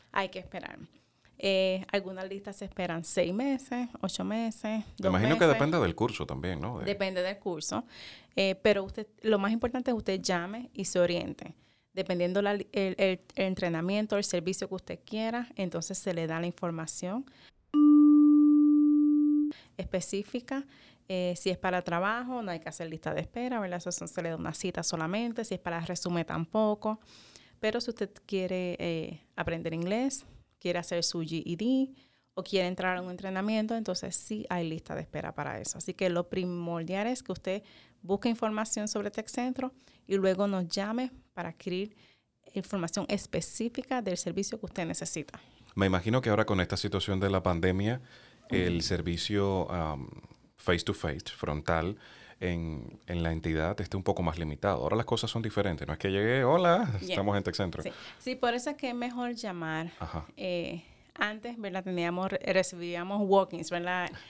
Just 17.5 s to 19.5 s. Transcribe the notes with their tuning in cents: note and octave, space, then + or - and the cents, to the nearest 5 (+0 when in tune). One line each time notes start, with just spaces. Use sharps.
D4 +15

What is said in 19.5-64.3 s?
específica. Eh, si es para trabajo, no hay que hacer lista de espera, ¿verdad? Eso se le da una cita solamente. Si es para resumen, tampoco. Pero si usted quiere aprender inglés, quiere hacer su GED, o quiere entrar a un entrenamiento, entonces sí hay lista de espera para eso. Así que lo primordial es que usted busque información sobre TechCentro y luego nos llame para adquirir información específica del servicio que usted necesita. Me imagino que ahora con esta situación de la pandemia, el servicio face to face, frontal, en, la entidad esté un poco más limitado. Ahora las cosas son diferentes. No es que llegue, hola, estamos en TechCentro. Sí. sí, por eso es que es mejor llamar. Ajá. Eh, antes, ¿verdad? Teníamos, recibíamos walkings, ¿verdad?